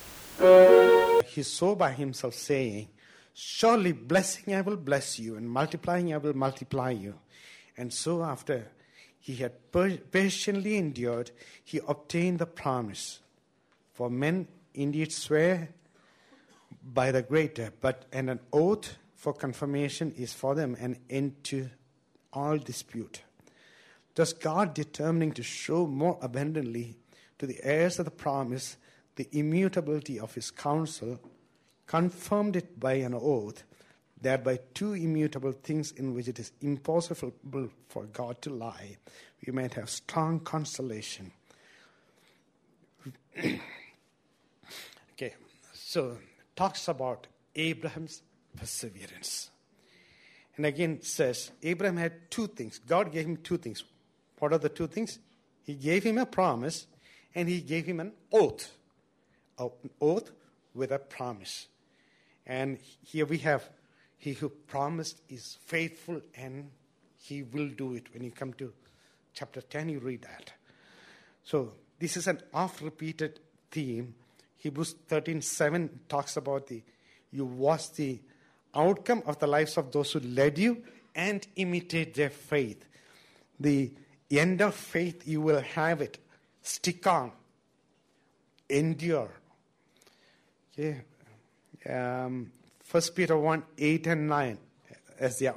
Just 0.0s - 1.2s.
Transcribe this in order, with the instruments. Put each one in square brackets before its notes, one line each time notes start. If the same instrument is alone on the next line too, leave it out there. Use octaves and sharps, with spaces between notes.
[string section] F#3
A#4